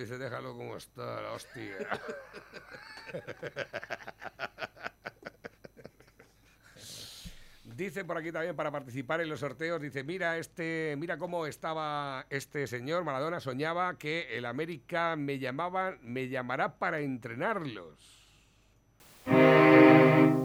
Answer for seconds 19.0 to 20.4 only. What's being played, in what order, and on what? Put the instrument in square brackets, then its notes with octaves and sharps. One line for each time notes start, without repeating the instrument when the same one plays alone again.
[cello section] C3 D#3 C4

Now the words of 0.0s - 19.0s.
Dice, déjalo como está, la hostia. Dice por aquí también para participar en los sorteos, dice, mira este, mira cómo estaba este señor Maradona, soñaba que el América me llamaba, me llamará para entrenarlos.